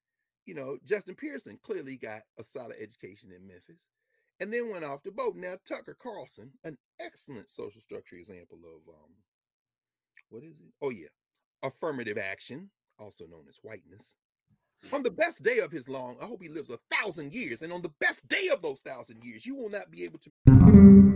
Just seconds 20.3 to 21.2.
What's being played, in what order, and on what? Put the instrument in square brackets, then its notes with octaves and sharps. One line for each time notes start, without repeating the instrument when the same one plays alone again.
[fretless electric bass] C3
G2
F2
G#3
G3